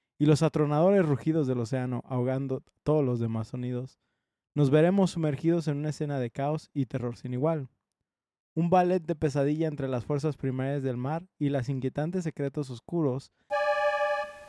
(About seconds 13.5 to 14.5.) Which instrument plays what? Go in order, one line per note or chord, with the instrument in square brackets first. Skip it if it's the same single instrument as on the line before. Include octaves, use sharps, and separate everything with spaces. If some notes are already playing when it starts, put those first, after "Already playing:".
[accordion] D5 G#5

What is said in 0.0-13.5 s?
y los atronadores rugidos del océano ahogando todos los demás sonidos, nos veremos sumergidos en una escena de caos y terror sin igual. Un ballet de pesadilla entre las fuerzas primarias del mar y las inquietantes secretos oscuros